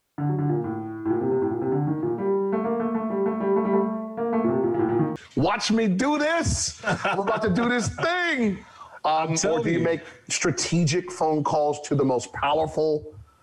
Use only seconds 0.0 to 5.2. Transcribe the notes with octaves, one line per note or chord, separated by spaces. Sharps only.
D3
F#3
D3
A#2
A2
A2
A#2
C3
C3
A2
A#2
C3
D3
D#3
A#2
G3
A3
A#3
A3
A3
G3
A3
G3
A3
G3
A3
A#3
A3
A#2
C3
A#2
A#2
A2
A#2
D#3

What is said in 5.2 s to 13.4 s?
"Watch me do this. I'm about to do this thing." Um, or do you, you, make strategic phone calls to the most powerful